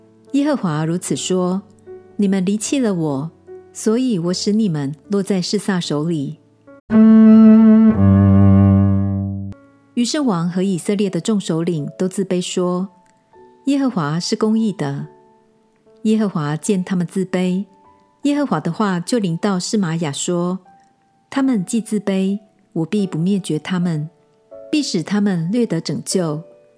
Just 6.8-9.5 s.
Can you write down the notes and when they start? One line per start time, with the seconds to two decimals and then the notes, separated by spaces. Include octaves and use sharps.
6.91 A3
7.95 G2